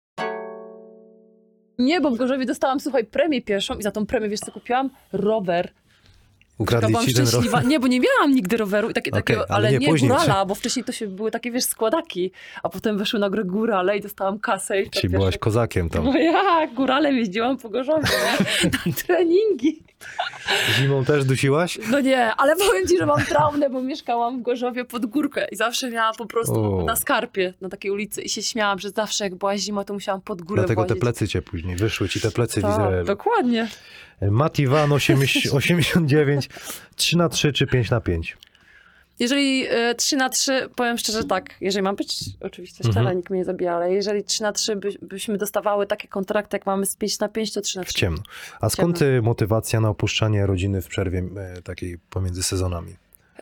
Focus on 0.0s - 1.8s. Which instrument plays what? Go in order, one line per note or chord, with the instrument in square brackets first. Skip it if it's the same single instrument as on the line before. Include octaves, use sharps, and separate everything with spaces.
[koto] F#3 A3 G4 C#5 F#5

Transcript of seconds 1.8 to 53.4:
Nie, bo w Gorzowie dostałam, słuchaj, premię pierwszą i za tą premię, wiesz co kupiłam? Rower. Ukradli byłam ci ten szczęśliwa. Nie, bo nie miałam nigdy roweru, i takie, takiego, ale ale, nie, nie, górala, bo wcześniej to się były takie, wiesz, składaki, a potem weszły na grę górale i dostałam kasę. I Ci byłaś kozakiem tam. No ja góralem jeździłam po Gorzowie, na treningi. Zimą też dusiłaś? No nie, ale powiem ci, że mam traumę, bo mieszkałam w Gorzowie pod górkę i zawsze miałam po prostu O. na skarpie, na takiej ulicy i się śmiałam, że zawsze jak była zima, to musiałam pod górę Dlatego te wozić. plecy cię później, wyszły ci te plecy w Tak, Izraelu. dokładnie. Mativan 89, 3 na 3 czy 5 na 5? Jeżeli y, 3 na 3, powiem szczerze tak, jeżeli mam być oczywiście szczera, Mhm. nikt mnie nie zabija, ale jeżeli 3 na 3 by, byśmy dostawały takie kontrakty, jak mamy z 5 na 5, to 3 na W 3. ciemno. A skąd y, motywacja na opuszczanie rodziny w przerwie e, takiej pomiędzy sezonami?